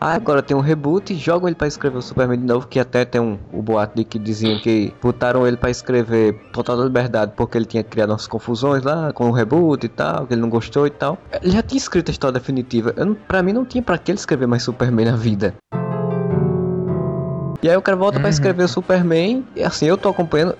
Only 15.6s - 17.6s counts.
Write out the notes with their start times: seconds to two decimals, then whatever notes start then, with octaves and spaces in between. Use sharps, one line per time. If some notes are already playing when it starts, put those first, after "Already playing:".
15.72 C3 F3 A3 A4
15.91 G#4
16.10 G4
16.30 F#2 D3 G3 A#3 F#4
16.87 F2 C#3 E3 G3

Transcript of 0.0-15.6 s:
Ah, agora tem um reboot e jogam ele pra escrever o Superman de novo, que até tem um, o boato de que diziam que botaram ele pra escrever Total Liberdade porque ele tinha criado umas confusões lá com o reboot e tal, que ele não gostou e tal. Ele já tinha escrito a história definitiva. Eu, pra mim não tinha pra que ele escrever mais Superman na vida.